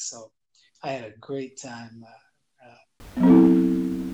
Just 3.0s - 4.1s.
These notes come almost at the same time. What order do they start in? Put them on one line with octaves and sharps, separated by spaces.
B3 F#3 C4 A4 E4